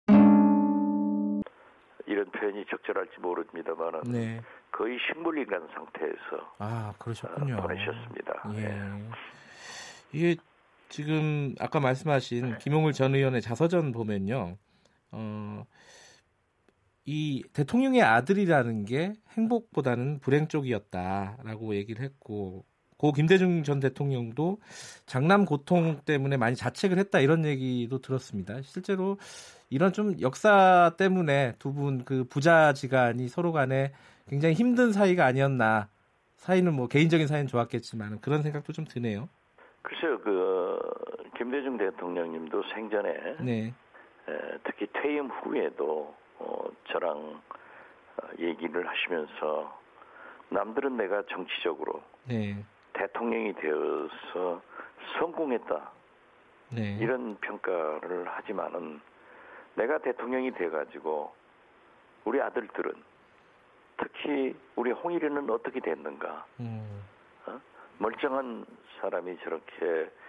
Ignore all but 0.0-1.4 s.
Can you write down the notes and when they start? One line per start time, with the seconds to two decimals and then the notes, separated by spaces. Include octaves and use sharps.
0.08 G#3 C#4 D4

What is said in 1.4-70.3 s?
이런 표현이 적절할지 모릅니다만은 네. 거의 식물인간 상태에서 아, 그러셨군요. 어, 보내셨습니다. 예. 이게 지금 아까 말씀하신 김용일 전 의원의 자서전 보면요. 어, 이 대통령의 아들이라는 게 행복보다는 불행 쪽이었다라고 얘기를 했고 고 김대중 전 대통령도 장남 고통 때문에 많이 자책을 했다 이런 얘기도 들었습니다. 실제로 이런 좀 역사 때문에 두 분 그 부자지간이 서로 간에 굉장히 힘든 사이가 아니었나. 사이는 뭐 개인적인 사이는 좋았겠지만 그런 생각도 좀 드네요. 글쎄요, 그 김대중 대통령님도 생전에 네. 에, 특히 퇴임 후에도 어, 저랑 어, 얘기를 하시면서 남들은 내가 정치적으로 네. 대통령이 되어서 성공했다 네. 이런 평가를 하지만은 내가 대통령이 돼가지고 우리 아들들은 특히 우리 홍일이는 어떻게 됐는가 음. 어? 멀쩡한 사람이 저렇게